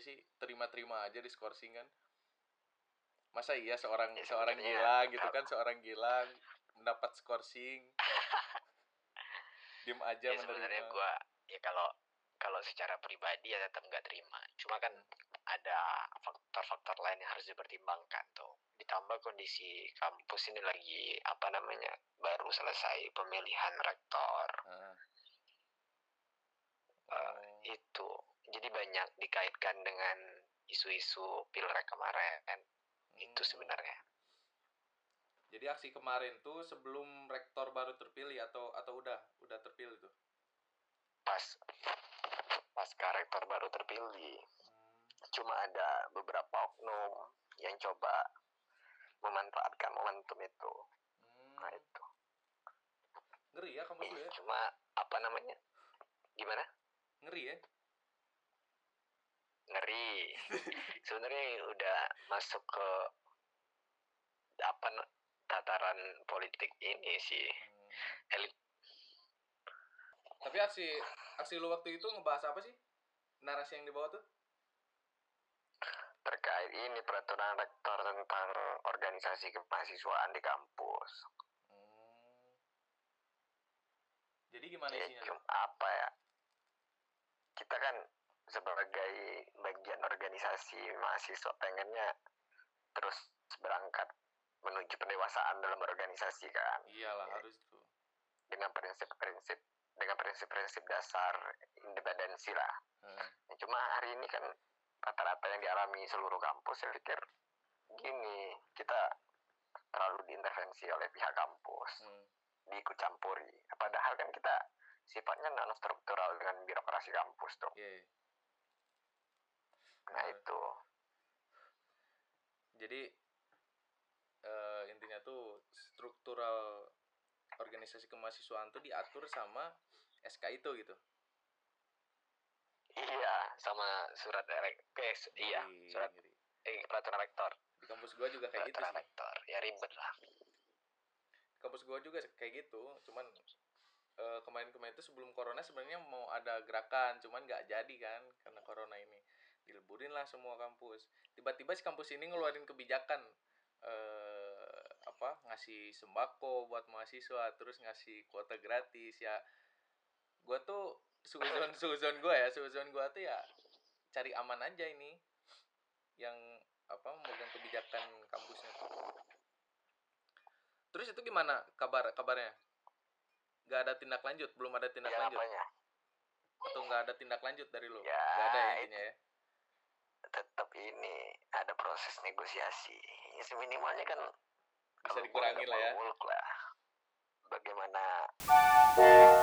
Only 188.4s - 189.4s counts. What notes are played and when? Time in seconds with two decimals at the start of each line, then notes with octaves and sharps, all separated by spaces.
188.48 F#5 A5 D6
188.97 F#4 A#4 D#5 F5 F#5 A5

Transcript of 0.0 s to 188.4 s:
sih? Terima-terima aja di skorsing kan? Masa iya seorang Ya, seorang gila gitu kalau- kan? Seorang gila mendapat skorsing diem aja ya sebenarnya gue ya kalau kalau secara pribadi ya tetap nggak terima. Cuma kan ada faktor-faktor lain yang harus dipertimbangkan tuh. Ditambah kondisi kampus ini lagi apa namanya baru selesai pemilihan rektor. Eh, Oh, itu. Jadi banyak dikaitkan dengan isu-isu pilrek kemarin. Itu hmm. sebenarnya jadi aksi kemarin tuh sebelum rektor baru terpilih atau atau udah udah terpilih tuh? Pas pasca rektor baru terpilih. Hmm. cuma ada beberapa oknum yang coba memanfaatkan momentum itu. Hmm. nah itu. Ngeri ya kamu tuh ya? Cuma apa namanya? Gimana? Ngeri ya? Ngeri. Sebenarnya udah masuk ke apa tataran politik ini sih Hmm. elit Tapi aksi aksi lu waktu itu ngebahas apa sih? Narasi yang dibawa tuh? terkait ini peraturan rektor tentang organisasi kemahasiswaan di kampus Hmm. Jadi gimana ya, isinya? cuma apa ya kita kan sebagai bagian organisasi mahasiswa pengennya terus berangkat menuju pendewasaan dalam organisasi kan Iyalah harus tuh. dengan prinsip-prinsip dengan prinsip-prinsip dasar independensi lah Hmm. Ya, cuma hari ini kan rata-rata yang dialami seluruh kampus saya pikir gini kita terlalu diintervensi oleh pihak kampus Hmm. diikut campuri padahal kan kita sifatnya non struktural dengan birokrasi kampus tuh Iya. nah Hmm. itu Jadi eh, intinya tuh struktural organisasi kemahasiswaan tuh diatur sama SK itu gitu. iya sama surat direk eh, iya Ngeri, surat eh peraturan rektor. Di kampus gua juga kayak gitu peraturan sih. rektor ya ribet lah. Kampus gua juga kayak gitu cuman eh, kemarin-kemarin itu sebelum corona sebenarnya mau ada gerakan cuman nggak jadi kan karena corona ini. Dileburin lah semua kampus. Tiba-tiba si kampus ini ngeluarin kebijakan eh apa ngasih sembako buat mahasiswa terus ngasih kuota gratis ya. Gua tuh suzon suzon gua ya suzon gua tuh ya cari aman aja ini yang apa memegang kebijakan kampusnya tuh. Terus itu gimana kabar kabarnya? Nggak ada tindak lanjut? Belum ada tindak ya lanjut? apanya? Atau nggak ada tindak lanjut dari lo Ya, nggak ada ya intinya ya ini ada proses negosiasi. Ya, seminimalnya kan bisa boleh lah ya. lah. Bagaimana